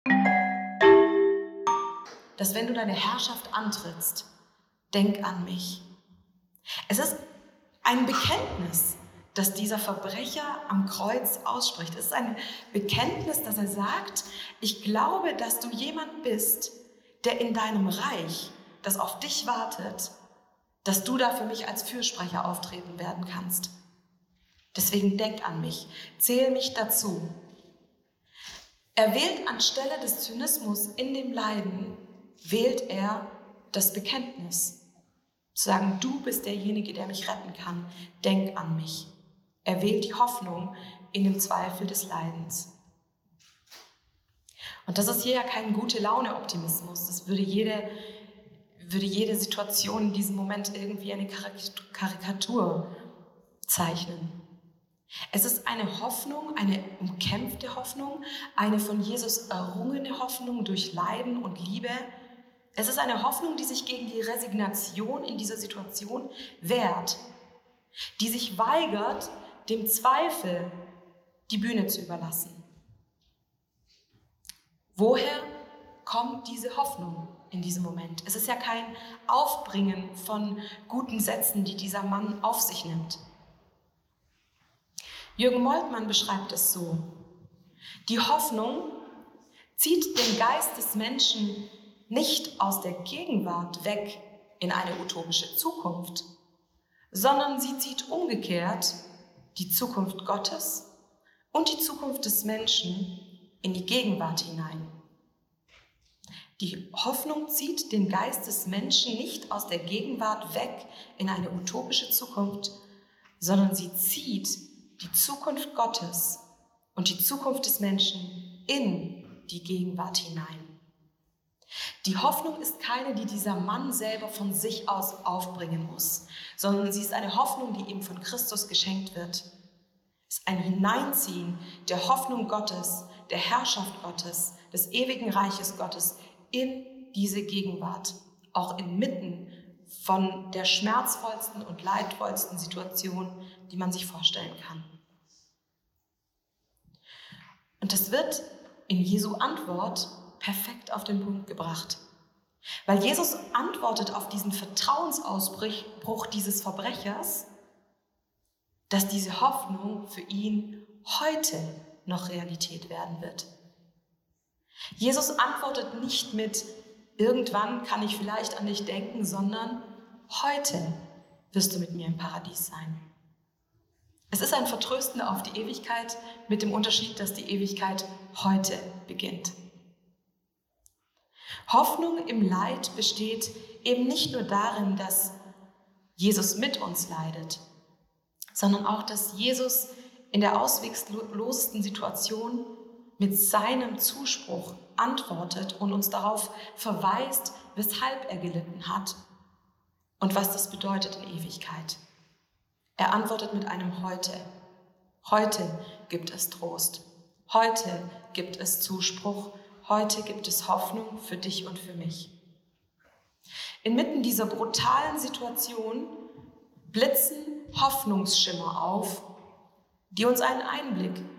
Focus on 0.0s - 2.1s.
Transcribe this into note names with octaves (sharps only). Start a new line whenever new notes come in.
G3 C4
D5 F#5
E4 G4 E5 A5 G#6
A#5 D6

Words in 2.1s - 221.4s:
dass wenn du deine Herrschaft antrittst, denk an mich. Es ist ein Bekenntnis, das dieser Verbrecher am Kreuz ausspricht. Es ist ein Bekenntnis, dass er sagt, ich glaube, dass du jemand bist, der in deinem Reich, das auf dich wartet, dass du da für mich als Fürsprecher auftreten werden kannst. Deswegen denk an mich, zähl mich dazu. Er wählt anstelle des Zynismus in dem Leiden, wählt er das Bekenntnis. Zu sagen, du bist derjenige, der mich retten kann, denk an mich. Er wählt die Hoffnung in dem Zweifel des Leidens. Und das ist hier ja kein gute Laune-Optimismus. Das würde jede, würde jede Situation in diesem Moment irgendwie eine Karikatur zeichnen. Es ist eine Hoffnung, eine umkämpfte Hoffnung, eine von Jesus errungene Hoffnung durch Leiden und Liebe. Es ist eine Hoffnung, die sich gegen die Resignation in dieser Situation wehrt, die sich weigert, dem Zweifel die Bühne zu überlassen. Woher kommt diese Hoffnung in diesem Moment? Es ist ja kein Aufbringen von guten Sätzen, die dieser Mann auf sich nimmt. Jürgen Moltmann beschreibt es so. Die Hoffnung zieht den Geist des Menschen nicht aus der Gegenwart weg in eine utopische Zukunft, sondern sie zieht umgekehrt die Zukunft Gottes und die Zukunft des Menschen in die Gegenwart hinein. Die Hoffnung zieht den Geist des Menschen nicht aus der Gegenwart weg in eine utopische Zukunft, sondern sie zieht die Zukunft Gottes und die Zukunft des Menschen in die Gegenwart hinein. Die Hoffnung ist keine, die dieser Mann selber von sich aus aufbringen muss, sondern sie ist eine Hoffnung, die ihm von Christus geschenkt wird. Es ist ein Hineinziehen der Hoffnung Gottes, der Herrschaft Gottes, des ewigen Reiches Gottes in diese Gegenwart, auch inmitten von der schmerzvollsten und leidvollsten Situation, die man sich vorstellen kann. Und das wird in Jesu Antwort perfekt auf den Punkt gebracht. Weil Jesus antwortet auf diesen Vertrauensausbruch dieses Verbrechers, dass diese Hoffnung für ihn heute noch Realität werden wird. Jesus antwortet nicht mit, irgendwann kann ich vielleicht an dich denken, sondern heute wirst du mit mir im Paradies sein. Es ist ein Vertrösten auf die Ewigkeit mit dem Unterschied, dass die Ewigkeit heute beginnt. Hoffnung im Leid besteht eben nicht nur darin, dass Jesus mit uns leidet, sondern auch, dass Jesus in der ausweglosesten Situation mit seinem Zuspruch antwortet und uns darauf verweist, weshalb er gelitten hat und was das bedeutet in Ewigkeit. Er antwortet mit einem Heute. Heute gibt es Trost. Heute gibt es Zuspruch Heute gibt es Hoffnung für dich und für mich. Inmitten dieser brutalen Situation blitzen Hoffnungsschimmer auf, die uns einen Einblick